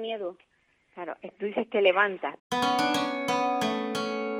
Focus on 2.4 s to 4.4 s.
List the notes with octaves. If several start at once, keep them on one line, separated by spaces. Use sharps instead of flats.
B3
C#4
D4
C#4
B3
A3
C#4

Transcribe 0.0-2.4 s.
miedo. Claro, tú dices que levantas,